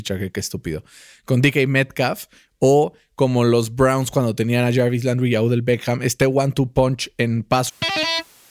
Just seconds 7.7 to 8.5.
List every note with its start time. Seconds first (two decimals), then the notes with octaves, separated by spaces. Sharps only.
7.82 E4
7.89 G4
7.96 D#4
8.03 E4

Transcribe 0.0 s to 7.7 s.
Chuck, qué estúpido, con DK Metcalf, o como los Browns cuando tenían a Jarvis Landry y a Odell Beckham, este one-two punch en pass